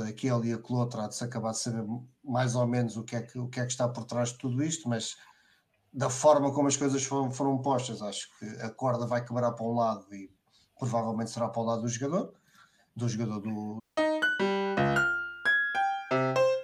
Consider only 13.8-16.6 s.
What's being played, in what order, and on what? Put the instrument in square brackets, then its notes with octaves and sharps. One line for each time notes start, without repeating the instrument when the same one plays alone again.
[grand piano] D#4
F#6
G3
C#2
F6
G#6
G5
C3
C5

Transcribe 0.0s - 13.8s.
aquele e aquele outro há de se acabar de saber mais ou menos o que, é que, o que é que está por trás de tudo isto, mas da forma como as coisas foram, foram postas, acho que a corda vai quebrar para um lado e provavelmente será para o lado do jogador, do jogador do,